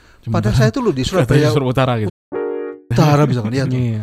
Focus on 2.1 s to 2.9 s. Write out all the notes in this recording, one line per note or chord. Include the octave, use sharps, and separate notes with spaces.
D4 F#4 G#4 A#4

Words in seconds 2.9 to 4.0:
Utara misalkan ya tuh. Iya.